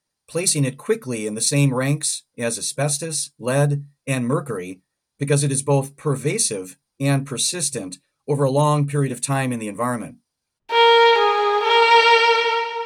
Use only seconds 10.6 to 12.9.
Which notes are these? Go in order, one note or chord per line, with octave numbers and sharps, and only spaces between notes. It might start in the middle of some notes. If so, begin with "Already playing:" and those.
A#4
G#4
A#4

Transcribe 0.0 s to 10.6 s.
placing it quickly in the same ranks as asbestos, lead, and mercury because it is both pervasive and persistent over a long period of time in the environment.